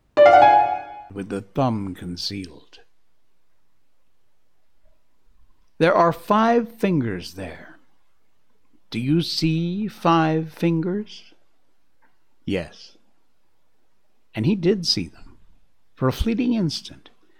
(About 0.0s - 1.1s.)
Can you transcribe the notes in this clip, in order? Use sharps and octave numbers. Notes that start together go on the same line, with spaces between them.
D5
F5
F#5
G#5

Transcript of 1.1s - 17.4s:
with the thumb concealed. There are five fingers there. Do you see five fingers? Yes. And he did see them for a fleeting instant.